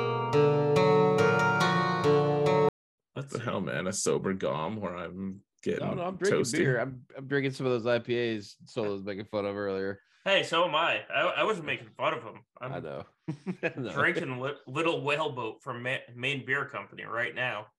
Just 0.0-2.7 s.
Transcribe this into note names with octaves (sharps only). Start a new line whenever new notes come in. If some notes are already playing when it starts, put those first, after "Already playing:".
Already playing: B2 G#3 A#3
D3
F#3
A#2 A#4
A#4
F3 F#4
D3
F#3